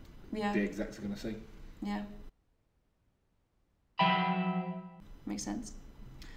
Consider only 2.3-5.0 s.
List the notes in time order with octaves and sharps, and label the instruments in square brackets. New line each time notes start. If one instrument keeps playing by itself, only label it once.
[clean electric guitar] F3 F#3 E5 G5 B5